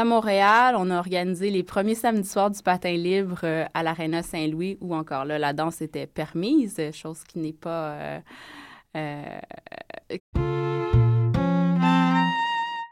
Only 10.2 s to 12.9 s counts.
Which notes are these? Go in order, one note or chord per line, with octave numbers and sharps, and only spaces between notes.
C#3 F4 A4
A#2
F3 C#4
C4 A5
A#5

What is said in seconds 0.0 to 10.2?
à Montréal. On a organisé les premiers samedis soirs du patin libre euh, à l'Arena Saint-Louis, où encore là, la danse était permise, chose qui n'est pas euh, euh,